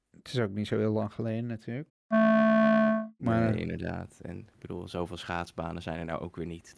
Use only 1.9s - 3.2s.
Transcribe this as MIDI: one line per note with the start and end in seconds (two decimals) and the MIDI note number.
2.12 3.05 57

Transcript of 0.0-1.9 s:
Het is ook niet zo heel lang geleden natuurlijk.